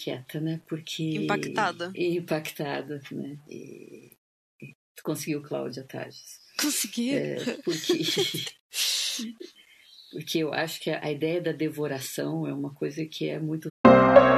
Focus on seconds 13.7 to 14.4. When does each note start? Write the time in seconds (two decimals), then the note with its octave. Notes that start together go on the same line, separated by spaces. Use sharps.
13.84 C2 C3 G3 A#3 C5
14.16 C#5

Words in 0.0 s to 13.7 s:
quieta, né, porque... Impactada. Impactada, né, e, e conseguiu, Cláudia Tages. Consegui. É, porque... porque eu acho que a ideia da devoração é uma coisa que é muito